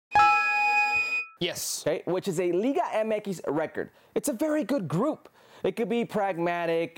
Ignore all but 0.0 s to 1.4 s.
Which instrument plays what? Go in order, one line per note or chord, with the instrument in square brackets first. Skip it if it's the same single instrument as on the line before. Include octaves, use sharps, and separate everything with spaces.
[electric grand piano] G#5 E6 [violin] D#7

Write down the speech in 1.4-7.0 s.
Yes. Okay, which is a Liga MX record. It's a very good group. It could be pragmatic.